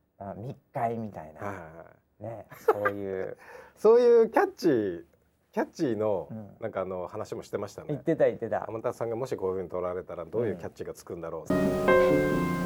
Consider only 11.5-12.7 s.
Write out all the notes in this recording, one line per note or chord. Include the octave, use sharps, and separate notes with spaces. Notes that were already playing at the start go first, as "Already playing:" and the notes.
Already playing: F#2 D3 G3 D#5
F#2
F#3 C5
D3
F2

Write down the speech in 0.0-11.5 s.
あ密会みたいな、はいはいはい。ねそういう。そういうキャッチーキャッチーのうん。なんかあの話もしてましたね。言ってた言ってた。天達さんがもしこういうふうに取られたらどういうキャッチがつくんだろうって。